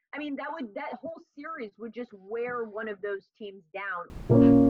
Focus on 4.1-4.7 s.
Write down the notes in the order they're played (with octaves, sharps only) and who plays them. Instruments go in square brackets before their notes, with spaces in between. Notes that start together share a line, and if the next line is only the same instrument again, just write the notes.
[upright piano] A#2 A#3 C#4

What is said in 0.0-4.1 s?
I mean, that would that whole series would just wear one of those teams down